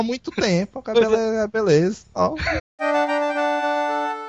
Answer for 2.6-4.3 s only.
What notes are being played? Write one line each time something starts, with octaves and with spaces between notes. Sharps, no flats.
D4 D#5 G5
F#5 A5
D4 G5 A#5
A5
G5
D4 F#5 A5
D4
A4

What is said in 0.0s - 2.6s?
há muito tempo. O cara, beleza, beleza tal.